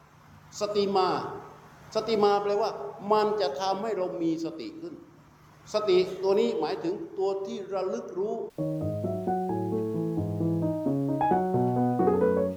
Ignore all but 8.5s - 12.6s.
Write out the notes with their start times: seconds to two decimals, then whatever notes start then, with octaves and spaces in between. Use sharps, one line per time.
8.58 D#3 C#5
8.81 G#2 D#5
9.04 F#3 E5
9.27 F#3 F#5
9.49 A2 G#5
9.72 A3
9.94 E3
10.17 G#2
10.40 E3
10.62 D#4
10.86 C#3
11.08 D#4
11.21 G#5
11.31 F#3 F#5
11.54 B2
11.76 B3
11.99 F#2 F#4
12.07 G#4
12.13 A4
12.21 A3 B4
12.37 C#5